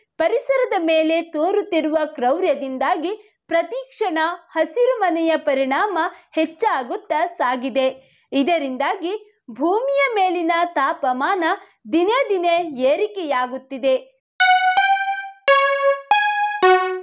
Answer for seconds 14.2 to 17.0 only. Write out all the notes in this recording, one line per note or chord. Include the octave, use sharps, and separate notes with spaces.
F#5
G5
C#5
G#5
F#4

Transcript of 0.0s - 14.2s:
ಪರಿಸರದ ಮೇಲೆ ತೋರುತ್ತಿರುವ ಕ್ರೌರ್ಯದಿಂದಾಗಿ ಪ್ರತಿಕ್ಷಣ ಹಸಿರುಮನೆಯ ಪರಿಣಾಮ ಹೆಚ್ಚಾಗುತ್ತಾ ಸಾಗಿದೆ. ಇದರಿಂದಾಗಿ ಭೂಮಿಯ ಮೇಲಿನ ತಾಪಮಾನ ದಿನೇ ದಿನೇ ಏರಿಕೆಯಾಗುತ್ತಿದೆ.